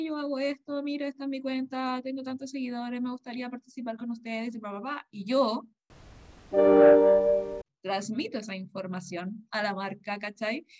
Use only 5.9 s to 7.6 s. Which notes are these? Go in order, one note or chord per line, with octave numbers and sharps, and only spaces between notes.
G3 D4 G4 A#4 D5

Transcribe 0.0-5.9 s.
Yo hago esto, mira, esta es mi cuenta, tengo tantos seguidores, me gustaría participar con ustedes, y papá, y yo